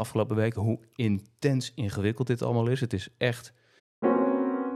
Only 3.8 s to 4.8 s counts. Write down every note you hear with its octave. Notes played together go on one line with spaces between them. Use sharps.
A#3 C4 C#4 F#4 A#4 B4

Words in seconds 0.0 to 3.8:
afgelopen weken... hoe intens ingewikkeld dit allemaal is. Het is echt